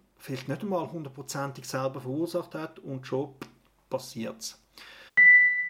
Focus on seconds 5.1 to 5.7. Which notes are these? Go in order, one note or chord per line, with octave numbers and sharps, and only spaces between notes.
B6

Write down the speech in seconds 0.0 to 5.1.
vielleicht nicht einmal hundertprozentig selber verursacht hat und schon passiert es.